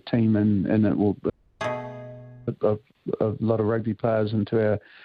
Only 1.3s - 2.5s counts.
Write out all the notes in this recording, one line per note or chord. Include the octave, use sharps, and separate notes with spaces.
B2 A3 G#4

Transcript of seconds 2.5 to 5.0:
a, a lot of rugby players into our